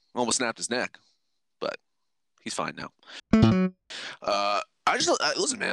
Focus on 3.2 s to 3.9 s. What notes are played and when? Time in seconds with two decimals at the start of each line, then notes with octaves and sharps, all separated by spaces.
3.33 A3
3.42 A2
3.51 F#3